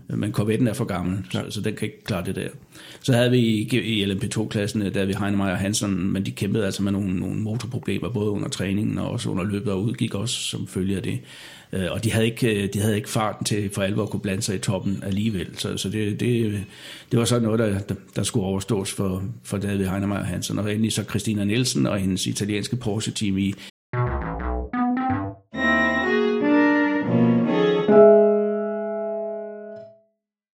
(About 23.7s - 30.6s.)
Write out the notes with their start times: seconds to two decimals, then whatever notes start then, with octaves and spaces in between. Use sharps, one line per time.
23.93 B2
24.06 C#2
24.21 A1
24.39 B1
24.73 B3
24.97 C4
25.10 G2
25.54 D#2 C4 E4 A#6
26.02 A#3 F#4 G#4
26.42 D4 A#4
27.04 B2 F3 A#3 C#4
27.44 D#3 F3 C#4 G#4 A4
27.88 G#3 E5